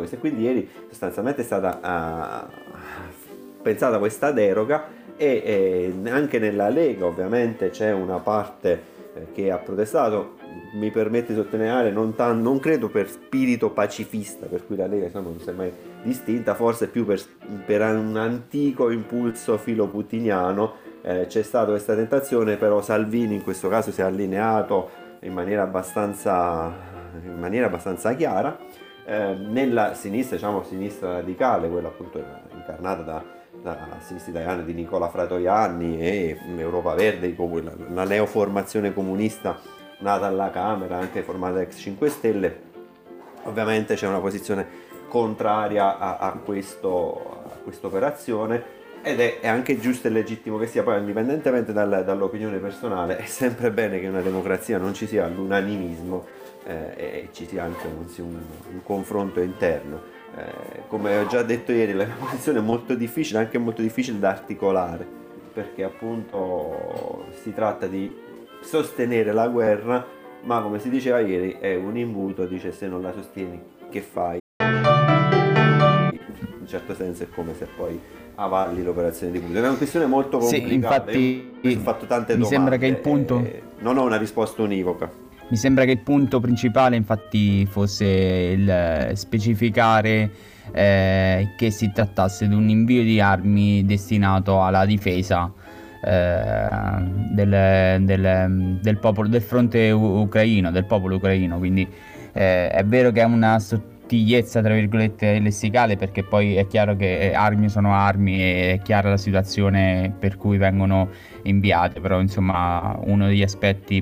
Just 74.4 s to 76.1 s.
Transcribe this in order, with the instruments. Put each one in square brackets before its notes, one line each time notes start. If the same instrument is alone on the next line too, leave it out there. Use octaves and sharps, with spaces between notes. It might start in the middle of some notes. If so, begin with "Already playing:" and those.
[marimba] C3 [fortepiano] A3
[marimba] D3 [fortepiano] D5
[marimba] F#3 [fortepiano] E4
[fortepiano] G4
[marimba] D3
[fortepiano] A3
[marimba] E3
[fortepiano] D5
[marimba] F#3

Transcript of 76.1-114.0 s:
in un certo senso è come se poi avalli l'operazione di Putin. È una questione molto complicata. Sì, infatti, ho fatto tante mi domande. sembra che il punto... Non ho una risposta univoca. Mi sembra che il punto principale infatti fosse il specificare eh, che si trattasse di un invio di armi destinato alla difesa eh, del, del, del, popolo, del fronte ucraino, del popolo ucraino. Quindi eh, è vero che è una sottigliezza, tra virgolette, lessicale, perché poi è chiaro che armi sono armi e è chiara la situazione per cui vengono inviate, però insomma uno degli aspetti